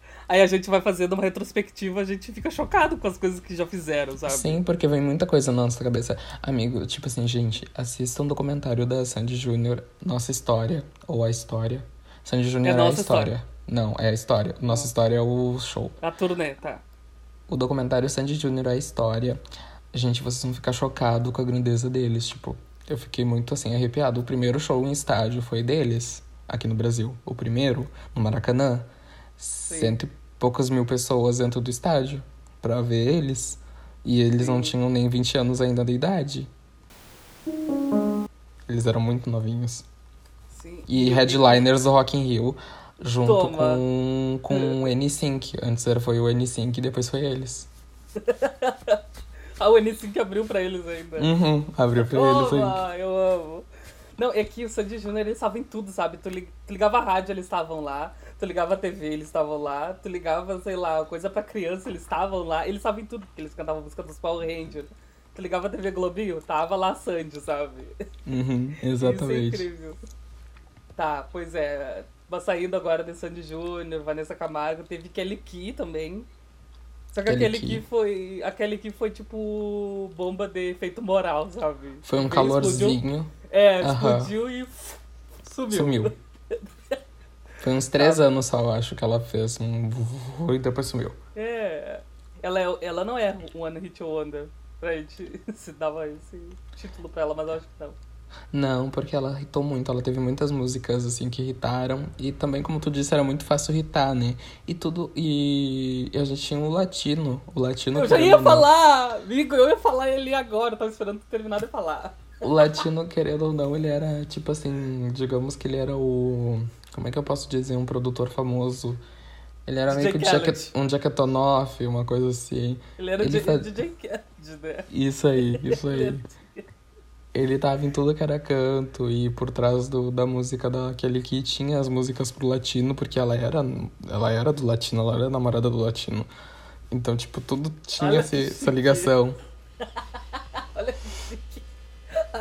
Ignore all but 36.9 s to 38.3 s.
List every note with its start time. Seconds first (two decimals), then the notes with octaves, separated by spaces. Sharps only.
37.46 D#4
37.69 C#4
37.92 G#3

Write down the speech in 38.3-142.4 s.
Eles eram muito novinhos. Sim. E headliners do Rock in Rio, junto Toma. com, com o N5. Antes era, foi o N5 e depois foi eles. A N5 abriu pra eles ainda. Uhum, abriu pra eles aí. Toma, eu amo. Não, é que o Sandy Júnior, eles estavam em tudo, sabe? Tu, tu ligava a rádio, eles estavam lá. Tu ligava a TV, eles estavam lá. Tu ligava, sei lá, coisa pra criança, eles estavam lá. Eles estavam em tudo, porque eles cantavam música dos Power Rangers. Tu ligava a TV Globinho, tava lá Sandy, sabe? Uhum, Isso é exatamente. incrível. Tá, pois é. Mas saindo agora de Sandy Júnior, Vanessa Camargo, teve Kelly Key também. Só que Kelly a Kelly Key. Key foi. A Kelly Key foi tipo bomba de efeito moral, sabe? Foi um Veio, explodiu. É, Aham. explodiu e sumiu. sumiu. Foi uns três anos só, eu acho, que ela fez um e depois sumiu. É. Ela, é, ela não é One Hit Wonder. Pra gente se dava esse título pra ela, mas eu acho que não. Não, porque ela irritou muito, ela teve muitas músicas assim que irritaram e também como tu disse era muito fácil irritar, né? E tudo e a gente tinha o latino, o latino Eu já ia falar! Amigo, eu ia falar ele agora, eu tava esperando tu terminar de falar. O latino querendo ou não, ele era tipo assim, digamos que ele era o como é que eu posso dizer, um produtor famoso. Ele era meio DJ que um jacket, um jacketonoff, uma coisa assim. Ele era Ele faz- DJ Khaled, né? Isso aí, isso aí. Ele tava em tudo que era canto e por trás do, da música daquele que tinha as músicas pro latino, porque ela era, ela era do latino, ela era namorada do latino. Então, tipo, tudo tinha esse- que essa ligação. Que.